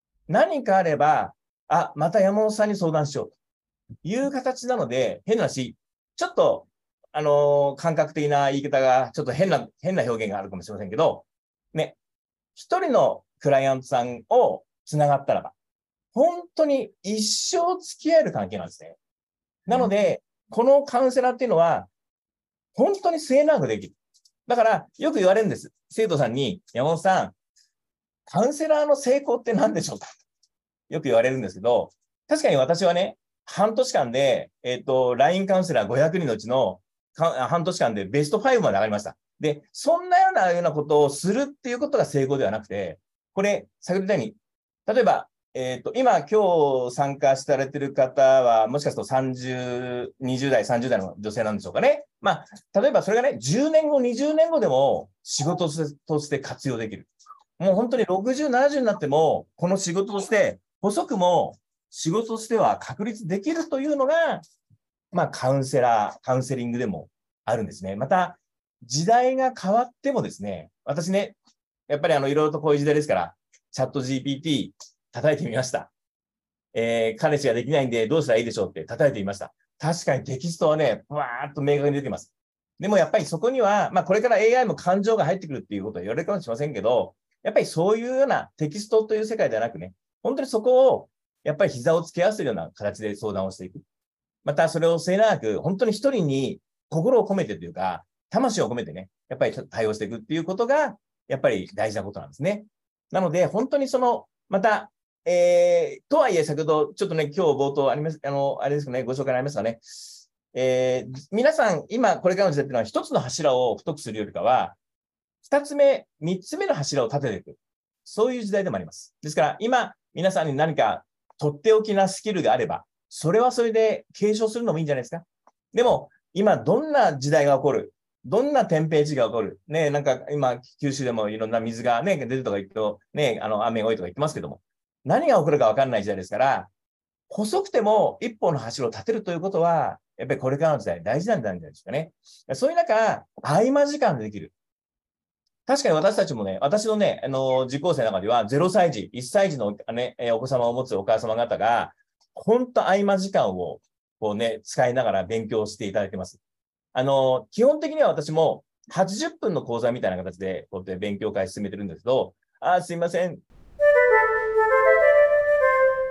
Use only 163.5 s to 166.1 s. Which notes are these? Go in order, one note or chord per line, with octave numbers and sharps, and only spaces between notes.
D5
B4
A4
A4
C5
E5
D5
D5
D5
D5
C5